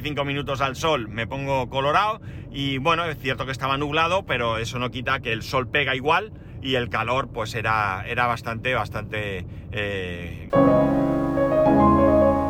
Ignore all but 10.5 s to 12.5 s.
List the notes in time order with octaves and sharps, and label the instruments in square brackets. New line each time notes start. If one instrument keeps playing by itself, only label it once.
[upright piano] C#2 C#3 E3 C4 E4 C#5
D#5
C#5
D#5
E2 C#3 G#3 C#4 E4 G#5
C6
C#5
D#5
C#5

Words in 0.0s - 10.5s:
cinco minutos al sol me pongo colorado y bueno, es cierto que estaba nublado, pero eso no quita que el sol pega igual y el calor pues era, era bastante, bastante eh,